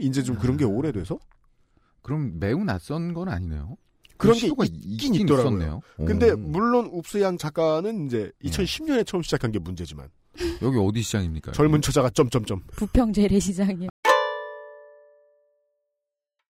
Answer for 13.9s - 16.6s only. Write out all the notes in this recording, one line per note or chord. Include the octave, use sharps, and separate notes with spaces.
A4 B4 C5 D5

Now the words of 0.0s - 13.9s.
이제 좀 그런 게 오래돼서? 그럼 매우 낯선 건 아니네요. 그런 그게 시도가 있긴 있긴 있더라고요. 근데 오. 물론 웁스양 작가는 이제 2010년에 처음 시작한 게 문제지만 여기 어디 시장입니까? 젊은 처자가 점점점 부평 재래시장이요.